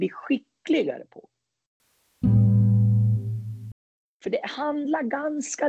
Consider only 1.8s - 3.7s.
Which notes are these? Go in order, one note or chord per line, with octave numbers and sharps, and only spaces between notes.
A2 G3 B3